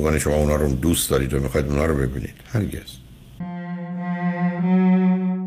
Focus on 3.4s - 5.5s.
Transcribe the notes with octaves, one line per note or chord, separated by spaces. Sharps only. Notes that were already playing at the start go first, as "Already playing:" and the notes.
Already playing: F3
F3
F#3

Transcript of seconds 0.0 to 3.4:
می‌کنه شما اونا رو دوست دارید و می‌خواید اونا رو ببینید. هرگز.